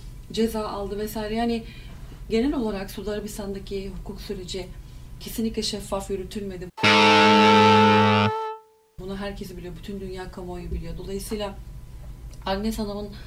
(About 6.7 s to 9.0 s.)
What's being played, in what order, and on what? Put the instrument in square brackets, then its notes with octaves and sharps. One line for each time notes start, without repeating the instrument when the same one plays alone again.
[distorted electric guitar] G#2 [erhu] A4